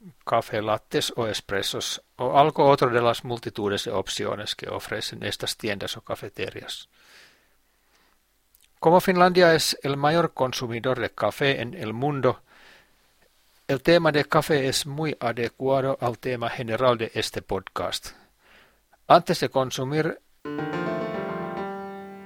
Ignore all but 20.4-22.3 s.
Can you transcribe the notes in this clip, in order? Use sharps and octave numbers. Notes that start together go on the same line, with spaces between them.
D3
D#3
F3
A3
A3
G3
F3
G3
G3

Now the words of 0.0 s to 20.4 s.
café lattes o expresos o algo otro de las multitudes de opciones que ofrecen estas tiendas o cafeterías. Como Finlandia es el mayor consumidor de café en el mundo, el tema de café es muy adecuado al tema general de este podcast. Antes de consumir,